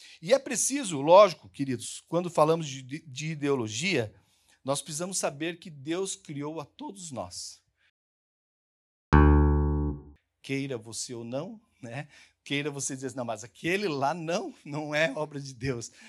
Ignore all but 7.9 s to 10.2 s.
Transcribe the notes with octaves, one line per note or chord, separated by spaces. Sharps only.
D2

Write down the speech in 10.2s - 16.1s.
queira você ou não, né? Queira você dizer, não, mas aquele lá não, não é obra de Deus.